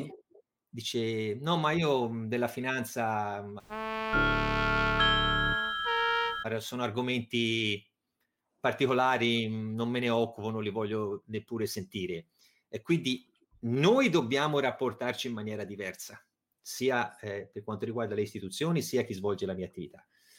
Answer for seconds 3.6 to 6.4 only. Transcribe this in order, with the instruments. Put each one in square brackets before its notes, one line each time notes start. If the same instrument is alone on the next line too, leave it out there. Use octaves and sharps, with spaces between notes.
[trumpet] A3
[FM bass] D1 [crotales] F6
[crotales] E6 G#6 G7
[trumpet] A#4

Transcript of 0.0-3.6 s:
mm-hmm. dice no ma io della finanza